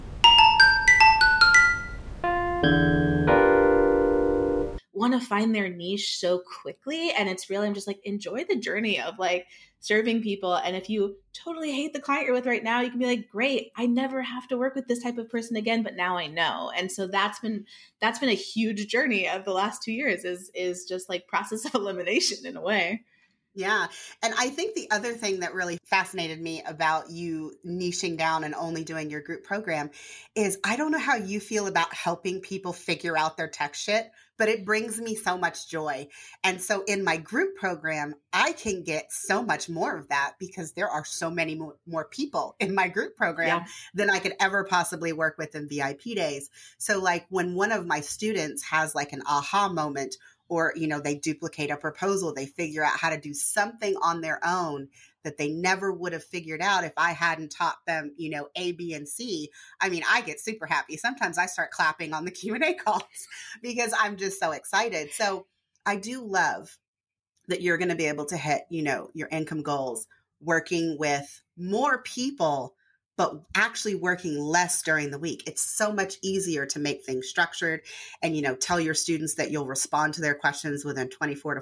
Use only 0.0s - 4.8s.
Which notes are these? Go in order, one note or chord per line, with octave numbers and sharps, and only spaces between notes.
A#5
A5
G6
B6
A5
F#6
F6
B6
F4
E2 D3 G6 G#6
D4 F4 G4 A#4 B4